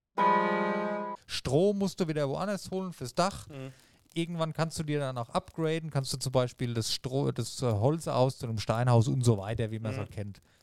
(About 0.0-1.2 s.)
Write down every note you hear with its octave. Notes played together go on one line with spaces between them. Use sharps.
F3 G3 G#3 B5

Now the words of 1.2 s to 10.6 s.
Strom musst du wieder woanders holen fürs Dach. Irgendwann kannst du dir dann auch upgraden, kannst du zum Beispiel das, Stroh, das äh, Holz aus zu einem Steinhaus und so weiter, wie man es halt kennt.